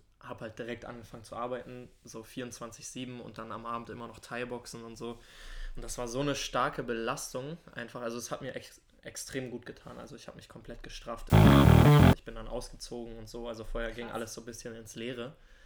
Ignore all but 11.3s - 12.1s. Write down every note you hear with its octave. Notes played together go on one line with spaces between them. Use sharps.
G#1
C#2
D#1
D3
F1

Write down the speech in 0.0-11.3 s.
habe halt direkt angefangen zu arbeiten, so 24-7 und dann am Abend immer noch Thai-Boxen und so. Und das war so eine starke Belastung einfach. Also es hat mir echt extrem gut getan. Also ich habe mich komplett gestrafft.